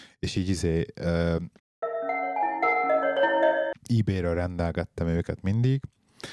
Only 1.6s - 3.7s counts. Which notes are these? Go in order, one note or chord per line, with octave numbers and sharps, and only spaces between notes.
A#4 E5
C#4
F#5
C#5
G#5
E4
A#4 F#5
C#4
D#5
C#5
C#5
E4
C#5 D#5